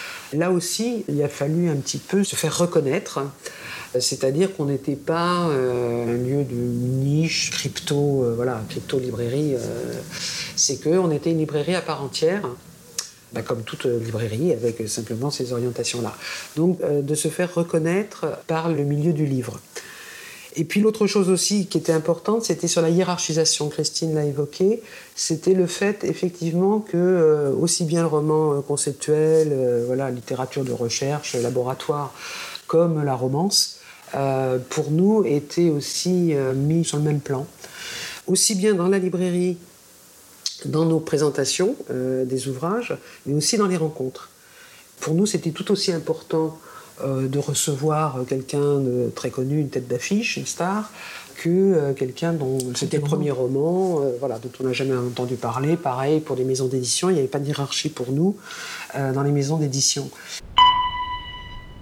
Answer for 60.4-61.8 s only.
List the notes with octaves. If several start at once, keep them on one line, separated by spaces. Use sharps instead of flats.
B5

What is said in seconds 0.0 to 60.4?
Là aussi, il a fallu un petit peu se faire reconnaître, c'est-à-dire qu'on n'était pas euh, un lieu de niche, crypto, euh, voilà, crypto librairie. Euh, c'est qu'on était une librairie à part entière. Bah, comme toute librairie, avec simplement ces orientations-là. Donc, de se faire reconnaître par le milieu du livre. Et puis l'autre chose aussi qui était importante, c'était sur la hiérarchisation. Christine l'a évoqué. C'était le fait effectivement que euh, aussi bien le roman euh, conceptuel, euh, voilà, littérature de recherche, laboratoire, comme la romance, pour nous était aussi mis sur le même plan. Aussi bien dans la librairie, dans nos présentations des ouvrages, mais aussi dans les rencontres. Pour nous, c'était tout aussi important de recevoir quelqu'un de très connu, une tête d'affiche, une star, que euh, quelqu'un dont c'était le premier roman, euh, voilà, dont on n'a jamais entendu parler. Pareil pour les maisons d'édition, il n'y avait pas de hiérarchie pour nous dans les maisons d'édition.